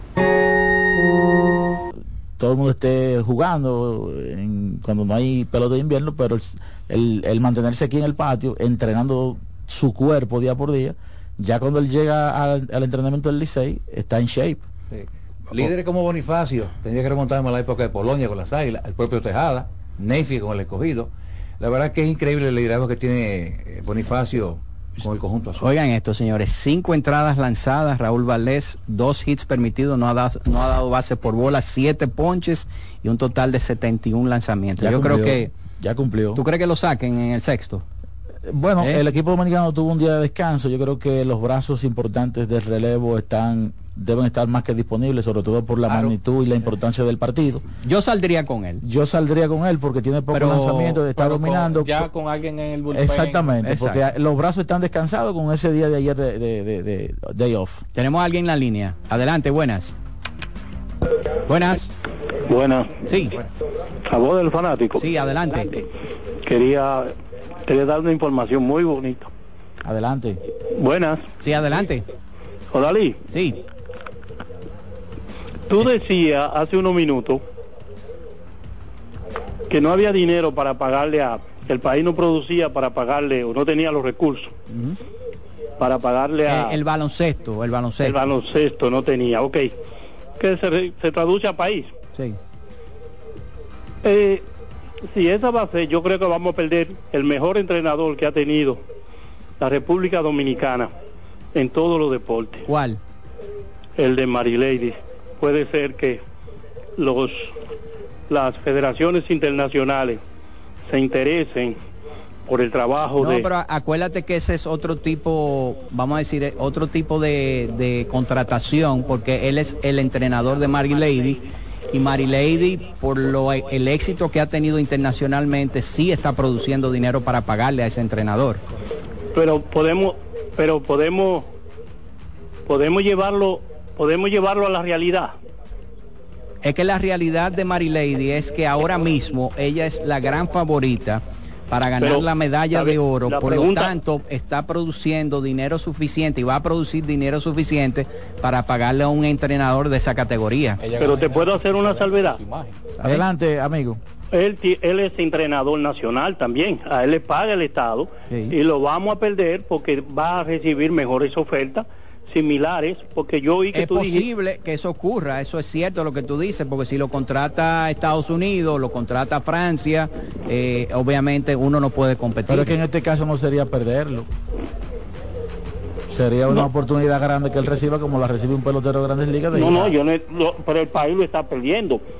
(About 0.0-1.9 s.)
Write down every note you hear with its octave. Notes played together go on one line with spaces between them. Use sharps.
F#3 G#4 A#5
F3